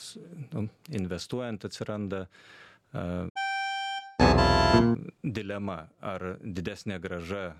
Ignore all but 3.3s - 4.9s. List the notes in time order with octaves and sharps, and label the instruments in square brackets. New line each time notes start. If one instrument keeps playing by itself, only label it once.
[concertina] G5
[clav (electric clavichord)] B1 E2 C3 [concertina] B3 G#5 A5
[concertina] E4 F4 A5
[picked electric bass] A#2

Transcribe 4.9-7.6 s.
dilema, ar didesnė graža